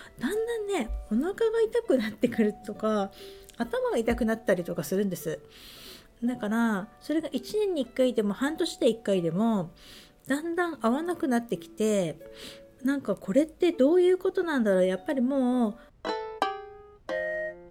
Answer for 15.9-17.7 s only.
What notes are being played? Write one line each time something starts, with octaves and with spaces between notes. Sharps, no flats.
A4 B4 E5
G4 G#4 G5
F3 D#5